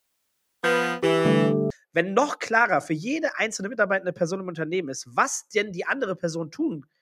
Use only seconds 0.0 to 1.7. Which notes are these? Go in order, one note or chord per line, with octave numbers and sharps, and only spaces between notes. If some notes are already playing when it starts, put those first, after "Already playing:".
F3 B3
E3 G4
D3 G3 A3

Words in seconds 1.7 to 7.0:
wenn noch klarer für jede einzelne mitarbeitende Person im Unternehmen ist, was denn die andere Person tun,